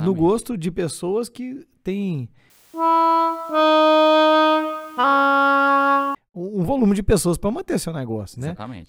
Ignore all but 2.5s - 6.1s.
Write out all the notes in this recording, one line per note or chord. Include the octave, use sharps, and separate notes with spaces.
E4
D#4
B3
C#4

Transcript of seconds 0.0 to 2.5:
Mas no gosto de pessoas que têm